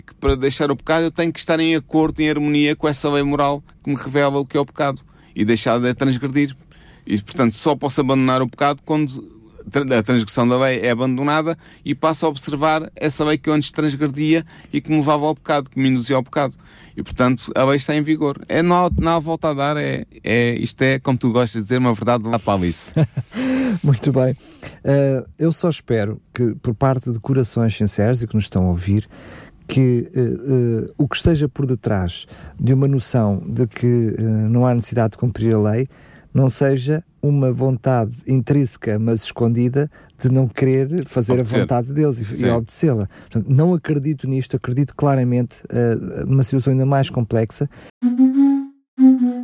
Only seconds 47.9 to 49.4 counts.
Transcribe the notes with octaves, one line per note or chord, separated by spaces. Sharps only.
B3
C4
C#4
C4
B3